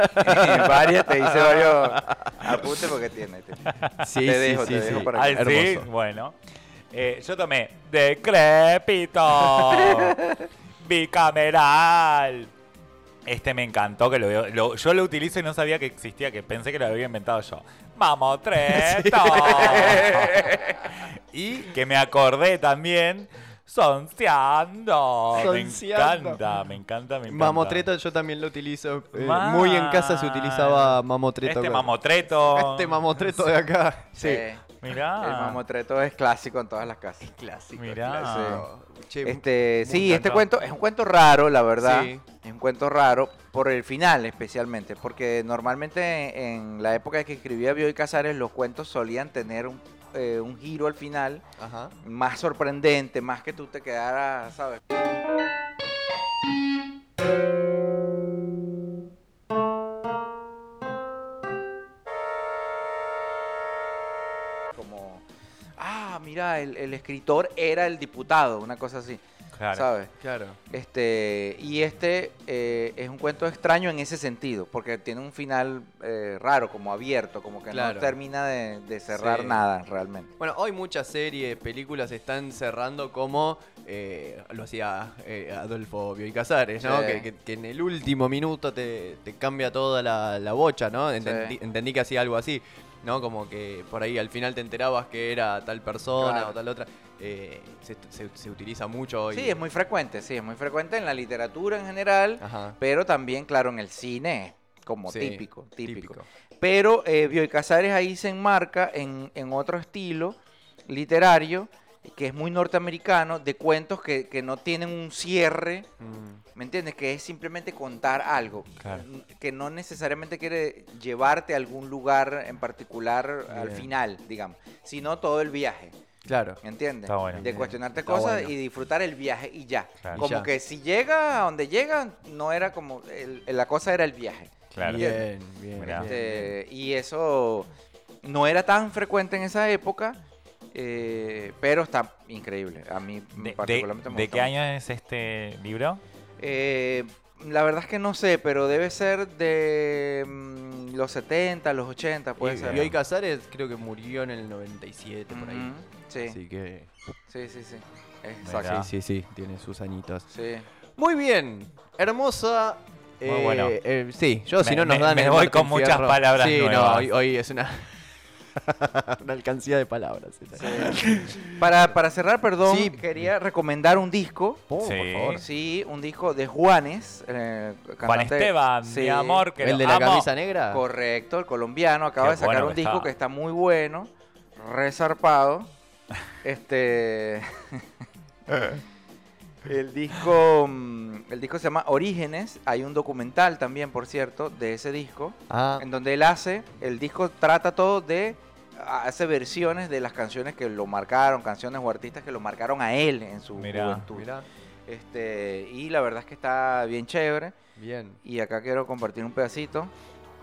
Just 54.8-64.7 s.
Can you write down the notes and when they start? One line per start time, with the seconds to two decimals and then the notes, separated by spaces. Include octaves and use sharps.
54.90 D4 G#4 D5 G5
55.05 D4
55.24 D#4 B4
55.38 A5 F#6 B6
55.80 C#5
56.11 A#5
56.44 C#4
57.18 F3 F#3
59.50 A3
60.04 A#3
60.82 C4
61.43 G4
62.06 A4 A#4 C#5 D#5 F5